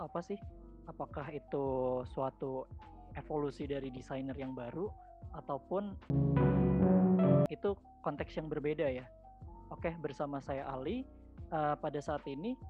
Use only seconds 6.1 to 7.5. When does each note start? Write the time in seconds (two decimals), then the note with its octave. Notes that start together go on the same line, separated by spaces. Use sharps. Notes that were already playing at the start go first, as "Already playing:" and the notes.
Already playing: D2 C#3 E3 C#5
6.36 C#2 B2 F#3 B4
6.79 G2 F#3
7.19 E5
7.23 C#3 E3 D5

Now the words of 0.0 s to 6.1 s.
apa sih? Apakah itu suatu evolusi dari desainer yang baru ataupun